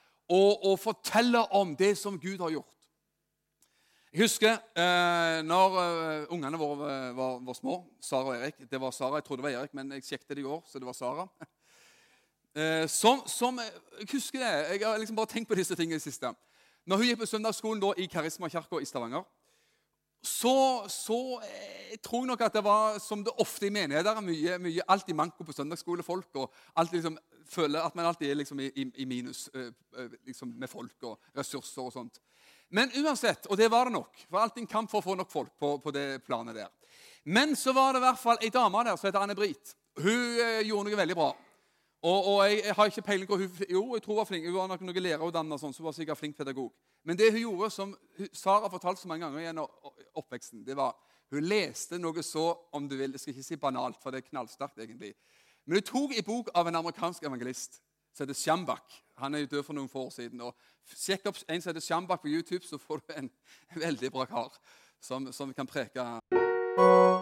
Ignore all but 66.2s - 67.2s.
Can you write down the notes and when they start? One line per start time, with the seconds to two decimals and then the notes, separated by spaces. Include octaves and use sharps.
66.32 F#4 A#4
66.78 F#3 B4 C#6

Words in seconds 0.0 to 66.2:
og, og fortelle om det som Gud har gjort. Jeg husker eh, når uh, ungene våre var, var, var, små, Sara og Erik Det var Sara, jeg trodde det var Erik, men jeg sjekket det i går, så det var Sara. Eh, som, som, Jeg husker det. Jeg har liksom bare tenkt på disse tingene i det siste. Når hun gikk på søndagsskolen da, i Karismakirka i Stavanger, så, så jeg eh, tror jeg nok at det var som det ofte i menigheter er mye, mye alltid manko på søndagsskolefolk. og alltid liksom, føler at man alltid er liksom i, i, minus liksom med folk og ressurser og sånt. Men uansett, og det var det nok, for alltid en kamp for å få nok folk på, på, det planet der. Men så var det i hvert fall ei dame der som heter Anne Brit. Hun eh, gjorde noe veldig bra. Og, og jeg, jeg, har ikke peiling på hun, Jo, jeg tror hun var flink. Hun var nok noe lærerutdannet, sånn, så hun var sikkert flink pedagog. Men det hun gjorde, som Sara fortalte så mange ganger gjennom oppveksten, det var hun leste noe så om du vil, jeg skal ikke si banalt, for det er knallsterkt egentlig. Men hun tok en bok av en amerikansk evangelist som heter Shambak. Han er jo død for noen få år siden. og Sjekk opp en som heter Shambak på YouTube, så får du en veldig bra kar som, som kan preke,